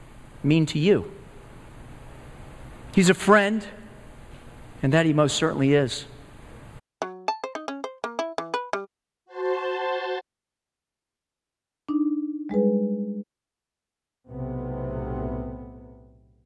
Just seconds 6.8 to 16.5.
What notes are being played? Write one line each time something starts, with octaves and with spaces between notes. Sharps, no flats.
F#3
A5
C5
D#4
C#4
C5
A#3
E4
E3
B4
G3
F#4 C5 A5 C6
D4 D#4
G3 G#3 G#4 B4
B1 A2 C3 B3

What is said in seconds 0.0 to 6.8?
mean to you? He's a friend, and that he most certainly is.